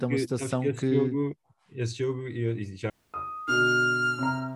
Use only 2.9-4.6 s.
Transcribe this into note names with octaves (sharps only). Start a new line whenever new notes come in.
D#6
B2 D3 F6
C3 A#5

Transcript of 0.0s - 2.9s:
é uma situação que. que... Jogo, esse jogo, e já